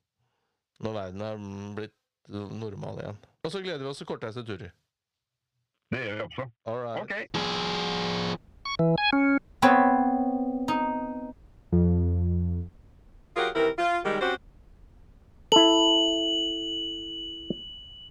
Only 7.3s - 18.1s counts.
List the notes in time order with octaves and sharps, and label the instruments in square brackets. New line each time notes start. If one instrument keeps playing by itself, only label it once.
[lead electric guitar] F3 G#4
[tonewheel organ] C#6
E3
G#5
C#4
[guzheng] B3 C4 B4 C#5
D#4
[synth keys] F2
[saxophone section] F#3 F4 G4 G#4 A#4 F#5
C3 D#3 E3 E4 A#4
F4
D#3 G3 G#3
C4 C#4 F#4 G4 C5
[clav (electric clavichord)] E4 A4 [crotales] F#7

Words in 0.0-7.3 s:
Når verden er blitt normal igjen. Og så gleder vi oss til kortreiste turer. Det gjør vi også. All right. OK.